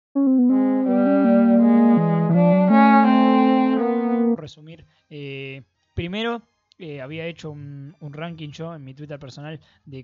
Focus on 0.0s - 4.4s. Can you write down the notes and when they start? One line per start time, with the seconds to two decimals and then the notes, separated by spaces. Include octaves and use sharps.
0.15 C#4
0.27 C4
0.38 B3
0.49 G#3 C4
0.88 G3 B3
1.06 C#4
1.25 A#3
1.60 G#3
1.97 E3
2.29 E3
2.34 F3 D4
2.52 F#3
2.70 A3 C#4
3.07 C4
3.80 A#3 B3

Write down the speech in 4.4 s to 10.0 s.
resumir. Primero, eh, había hecho un, un ranking yo en mi Twitter personal de